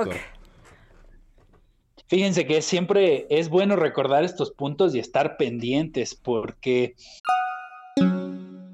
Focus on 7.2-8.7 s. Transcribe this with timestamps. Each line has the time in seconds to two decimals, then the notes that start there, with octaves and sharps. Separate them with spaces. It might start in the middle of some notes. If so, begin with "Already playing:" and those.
7.25 F#5 D#6 F6
7.97 F#3 C#4